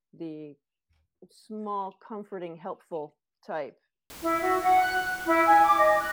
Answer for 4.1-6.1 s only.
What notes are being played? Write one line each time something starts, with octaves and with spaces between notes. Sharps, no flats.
E4
F#4
F#5
F#6
E4
G#5
D6
D#5
F#6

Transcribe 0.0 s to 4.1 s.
the small, comforting, helpful type